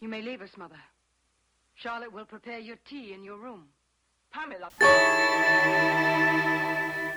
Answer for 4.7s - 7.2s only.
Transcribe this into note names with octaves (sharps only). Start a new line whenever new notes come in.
D#3 E4 G4 G#4 C#5 A5 C#6 A6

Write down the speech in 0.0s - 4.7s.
You may leave us, mother. Charlotte will prepare your tea in your room. Pamela,